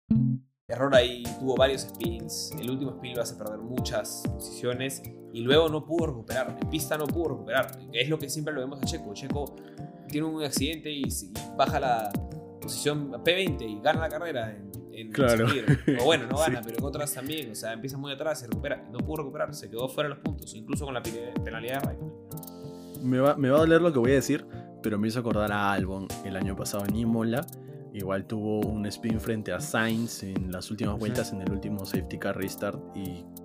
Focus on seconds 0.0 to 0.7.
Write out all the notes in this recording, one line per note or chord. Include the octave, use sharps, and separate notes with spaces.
C3 A3 C4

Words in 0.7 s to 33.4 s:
Error ahí, tuvo varios spins. El último spin lo hace perder muchas posiciones y luego no pudo recuperar. En pista no pudo recuperar. Es lo que siempre lo vemos a Checo. Checo tiene un accidente y, y baja la posición P20 y gana la carrera en, en Claro. O bueno, no Sí. gana, pero en otras también. O sea, empieza muy atrás, se recupera. No pudo recuperar, se quedó fuera de los puntos, incluso con la penalidad de Raikkonen. Me va, me va a doler lo que voy a decir, pero me hizo acordar a Albon el año pasado en Imola. Igual tuvo un spin frente a Sainz en las últimas vueltas en el último safety car restart y